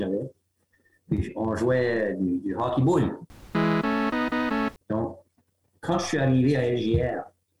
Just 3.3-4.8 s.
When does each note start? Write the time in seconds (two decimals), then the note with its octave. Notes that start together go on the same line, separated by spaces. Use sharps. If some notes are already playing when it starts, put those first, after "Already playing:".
3.55 E3 G#3
3.83 A3 C#4
4.12 B3 D#4
4.32 B3 D#4
4.51 A3 C#4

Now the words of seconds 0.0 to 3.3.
j'avais. Puis on jouait du, hockey ball.